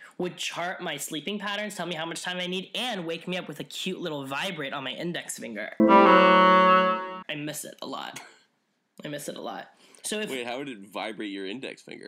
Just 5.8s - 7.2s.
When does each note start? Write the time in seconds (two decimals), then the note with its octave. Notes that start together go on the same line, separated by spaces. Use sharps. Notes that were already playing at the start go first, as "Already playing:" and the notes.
Already playing: A3 C4 E4 C5
5.89 G3
6.06 F#3